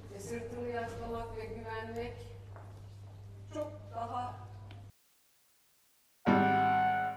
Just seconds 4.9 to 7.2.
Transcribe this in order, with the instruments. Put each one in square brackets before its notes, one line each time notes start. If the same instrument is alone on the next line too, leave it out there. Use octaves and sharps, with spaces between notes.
[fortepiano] G#1 G3 [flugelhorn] F#5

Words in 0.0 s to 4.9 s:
sırtını yaslamak ve güvenmek çok daha